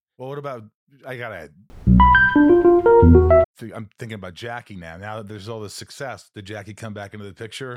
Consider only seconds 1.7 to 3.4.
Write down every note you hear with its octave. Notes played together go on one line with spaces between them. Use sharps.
B1
B5
G6
D4
F4
F4
A#4
E2
F#4
E5